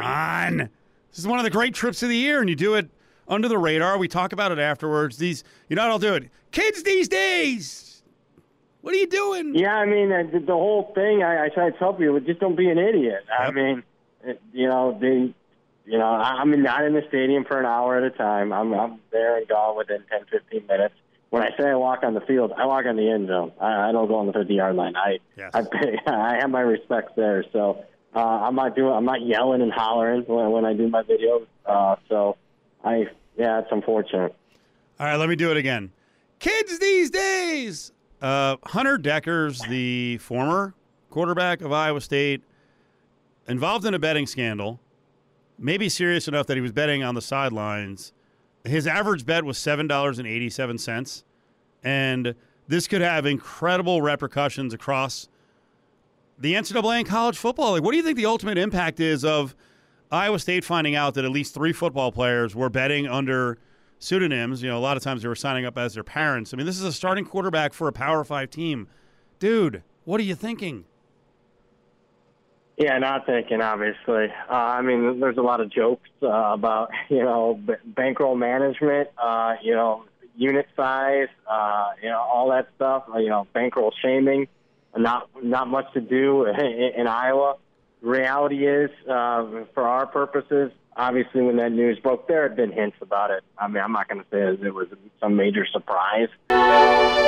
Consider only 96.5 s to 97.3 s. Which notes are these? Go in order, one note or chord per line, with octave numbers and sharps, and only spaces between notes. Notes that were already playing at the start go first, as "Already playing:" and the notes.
Already playing: B3 F#4 A4
D5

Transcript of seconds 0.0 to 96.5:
on. This is one of the great trips of the year, and you do it under the radar. We talk about it afterwards. These, you know, what I'll do it. Kids these days, what are you doing? Yeah, I mean uh, the, the whole thing. I, I try to tell people, just don't be an idiot. I mean, it, you know, they, you know, I- I'm not in the stadium for an hour at a time. I'm I'm there and gone within ten, fifteen minutes. When I say I walk on the field, I walk on the end zone. I, I don't go on the 50 yard line. I Yes. I pay, I have my respects there. So uh, I'm not doing. I'm not yelling and hollering when, when I do my videos. Uh, so I yeah, it's unfortunate. All right, let me do it again. Kids these days. Uh, Hunter Dekkers, the former quarterback of Iowa State, involved in a betting scandal, maybe serious enough that he was betting on the sidelines. His average bet was $7.87. And this could have incredible repercussions across the NCAA and college football. Like, what do you think the ultimate impact is of Iowa State finding out that at least three football players were betting under pseudonyms? You know, a lot of times they were signing up as their parents. I mean, this is a starting quarterback for a Power Five team. Dude, what are you thinking? Yeah, not thinking, obviously. Uh, I mean, there's a lot of jokes uh, about, you know, b- bankroll management, uh, you know, unit size, uh, you know, all that stuff, uh, you know, bankroll shaming. Not, not much to do in, in Iowa. Reality is, uh, for our purposes, obviously when that news broke, there had been hints about it. I mean, I'm not going to say it was some major surprise.